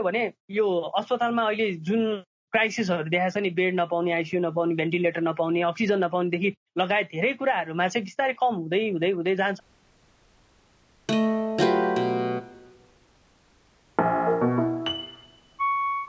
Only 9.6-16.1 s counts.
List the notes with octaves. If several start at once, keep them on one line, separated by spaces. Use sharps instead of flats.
A3 D#5
F#3 F4 G4 B4
B2
A#1
A#4
B2
E4
F#7
C#6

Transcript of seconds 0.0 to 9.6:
भने यो अस्पतालमा अहिले जुन क्राइसिसहरू देखाएको छ नि बेड नपाउने आइसियु नपाउने भेन्टिलेटर नपाउने अक्सिजन नपाउनेदेखि लगायत धेरै कुराहरूमा चाहिँ बिस्तारै कम हुँदै हुँदै हुँदै जान्छ